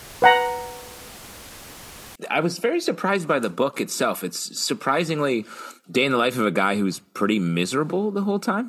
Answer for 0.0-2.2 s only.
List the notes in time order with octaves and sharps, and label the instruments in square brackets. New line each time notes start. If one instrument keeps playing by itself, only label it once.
[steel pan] B4 F#5 A#5